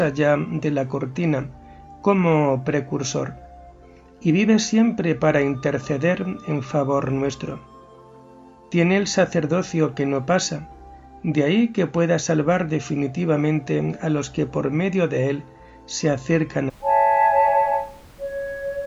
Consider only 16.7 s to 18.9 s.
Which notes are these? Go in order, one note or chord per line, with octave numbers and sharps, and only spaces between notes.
C#5 E5 G#5 A5
C#5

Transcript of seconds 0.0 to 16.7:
allá de la cortina como precursor, y vive siempre para interceder en favor nuestro. Tiene el sacerdocio que no pasa, de ahí que pueda salvar definitivamente a los que por medio de él se acercan